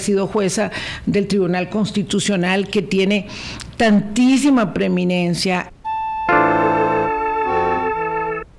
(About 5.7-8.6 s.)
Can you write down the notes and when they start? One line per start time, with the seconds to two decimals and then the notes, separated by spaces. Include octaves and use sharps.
5.85 A5
6.29 A2 E3 D4 F4 A4 C5
7.45 F2 C4 F#4
7.93 E3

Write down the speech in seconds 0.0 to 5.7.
sido jueza del Tribunal Constitucional que tiene tantísima preeminencia